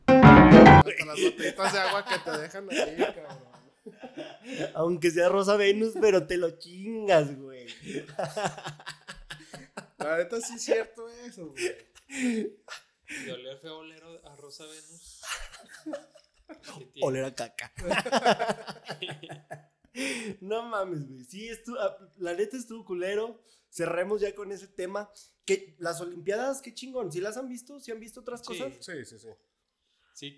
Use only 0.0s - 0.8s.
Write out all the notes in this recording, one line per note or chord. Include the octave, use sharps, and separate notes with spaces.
C4
D2 C#3 D4
B1
F3 G#3 A3 B3 C4 D#4
G1 F2 G5 B6